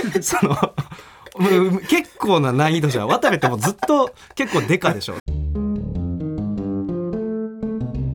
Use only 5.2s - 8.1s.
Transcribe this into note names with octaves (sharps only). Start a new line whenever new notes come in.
D2
G#3
D1
F2
D#3
G#2
G2
F3
A3
A3
B2
C2